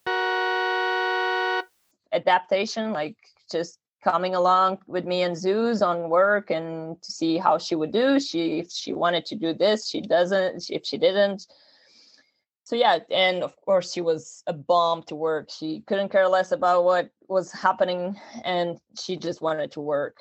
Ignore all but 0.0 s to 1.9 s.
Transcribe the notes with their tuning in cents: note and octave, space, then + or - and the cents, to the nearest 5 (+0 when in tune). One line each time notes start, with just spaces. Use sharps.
F#4 +0 A#4 +25